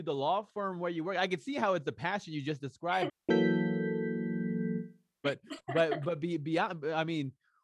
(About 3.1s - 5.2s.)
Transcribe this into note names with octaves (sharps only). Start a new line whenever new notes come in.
E3 F#3 A#3 A4 G6 B6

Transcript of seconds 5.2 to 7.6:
but but but be beyond i mean